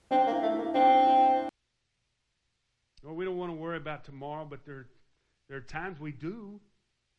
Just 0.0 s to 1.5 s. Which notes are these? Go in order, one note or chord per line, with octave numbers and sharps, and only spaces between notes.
C4 D4
A#3
E4
A3
E4
A#3
C4 D4
E4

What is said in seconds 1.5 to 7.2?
Lord, we don't want to worry about tomorrow, but there, there are times we do.